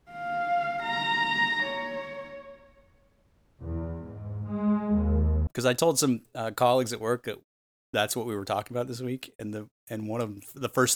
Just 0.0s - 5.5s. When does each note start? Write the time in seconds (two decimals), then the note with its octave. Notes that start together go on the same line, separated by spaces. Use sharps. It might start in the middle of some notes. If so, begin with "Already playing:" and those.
0.11 F5
0.83 A#5
1.63 C#5
3.61 E2
4.02 G#2
4.46 G#3
4.95 D#2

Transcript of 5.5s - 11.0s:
Because I told some uh, colleagues at work that that's what we were talking about this week, and the and one of the first